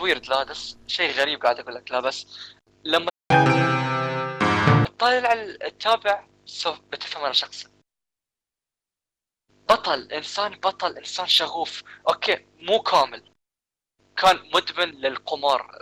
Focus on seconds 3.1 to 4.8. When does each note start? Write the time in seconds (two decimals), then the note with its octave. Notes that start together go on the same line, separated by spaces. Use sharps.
3.30 C#3 E3 G5 G#5 G6
3.46 C3 D7
4.41 F2 G#2
4.67 A#2 D3 D#3